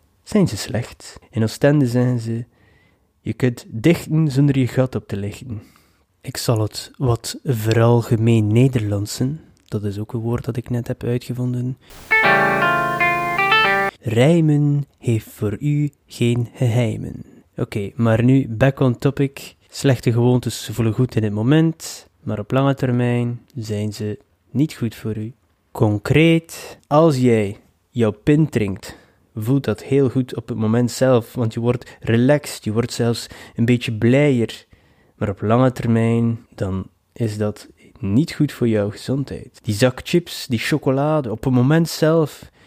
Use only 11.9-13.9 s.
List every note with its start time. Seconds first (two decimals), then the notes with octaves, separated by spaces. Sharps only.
12.12 A4
12.23 C#3 E3 G3 A3 C#4 G4
12.62 F4
13.00 F4
13.38 G4
13.52 A4
13.64 G3 G4